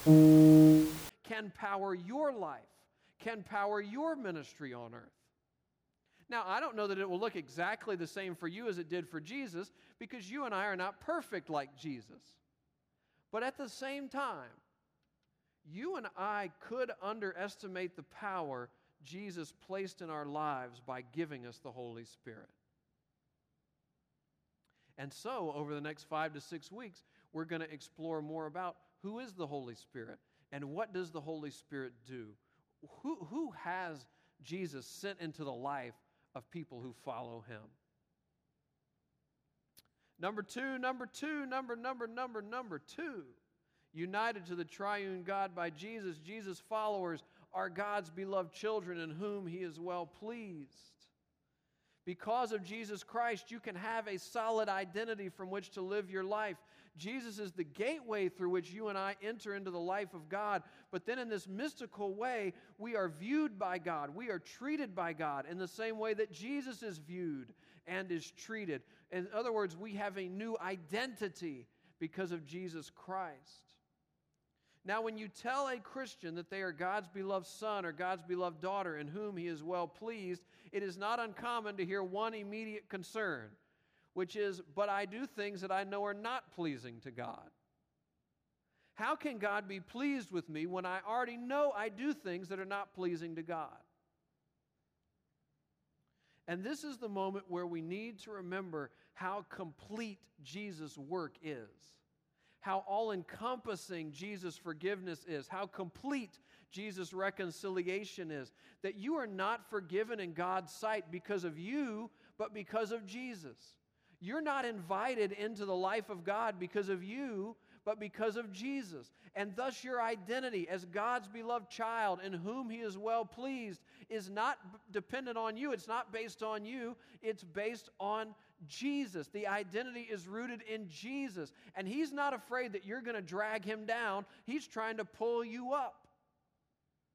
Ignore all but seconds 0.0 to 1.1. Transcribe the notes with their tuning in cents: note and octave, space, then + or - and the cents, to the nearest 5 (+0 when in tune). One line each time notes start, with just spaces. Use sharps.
D#3 +0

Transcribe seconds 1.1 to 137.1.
can power your life, can power your ministry on earth. Now, I don't know that it will look exactly the same for you as it did for Jesus because you and I are not perfect like Jesus. But at the same time, you and I could underestimate the power Jesus placed in our lives by giving us the Holy Spirit. And so, over the next five to six weeks, we're going to explore more about who is the Holy Spirit and what does the Holy Spirit do? Who, who has Jesus sent into the life of people who follow him? Number two, number two, number, number, number, number two. United to the triune God by Jesus, Jesus' followers are God's beloved children in whom he is well pleased. Because of Jesus Christ, you can have a solid identity from which to live your life. Jesus is the gateway through which you and I enter into the life of God. But then, in this mystical way, we are viewed by God. We are treated by God in the same way that Jesus is viewed and is treated. In other words, we have a new identity because of Jesus Christ. Now, when you tell a Christian that they are God's beloved son or God's beloved daughter in whom he is well pleased, it is not uncommon to hear one immediate concern, which is, But I do things that I know are not pleasing to God. How can God be pleased with me when I already know I do things that are not pleasing to God? And this is the moment where we need to remember how complete Jesus' work is how all encompassing Jesus' forgiveness is, how complete Jesus' reconciliation is. That you are not forgiven in God's sight because of you, but because of Jesus. You're not invited into the life of God because of you, but because of Jesus. And thus, your identity as God's beloved child in whom He is well pleased is not dependent on you. It's not based on you, it's based on Jesus. The identity is rooted in Jesus. And He's not afraid that you're going to drag Him down, He's trying to pull you up.